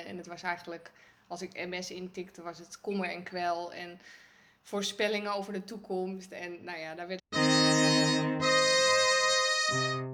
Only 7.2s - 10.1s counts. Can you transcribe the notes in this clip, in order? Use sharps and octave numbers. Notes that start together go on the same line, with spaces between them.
D#3 C4 D#5
C5 D#5
C3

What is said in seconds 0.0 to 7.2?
en het was eigenlijk, als ik MS intikte, was het kommer en kwel en voorspellingen over de toekomst. En nou ja, daar werd